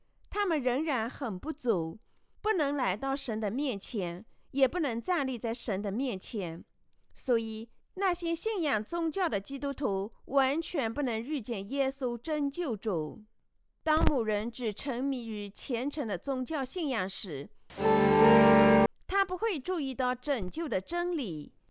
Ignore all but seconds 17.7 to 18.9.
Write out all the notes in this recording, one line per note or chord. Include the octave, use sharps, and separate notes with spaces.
D2 D3 G3 A4
A#4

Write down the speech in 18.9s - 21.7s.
他不会注意到拯救的真理，